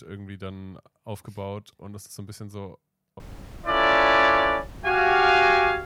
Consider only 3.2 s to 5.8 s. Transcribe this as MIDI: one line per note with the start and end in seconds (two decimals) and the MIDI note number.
3.66 4.58 61
3.66 4.58 64
3.66 4.58 65
3.66 4.58 69
3.66 4.58 71
3.66 4.58 74
4.85 5.82 66
4.85 5.82 67
4.85 5.82 77
4.85 5.82 80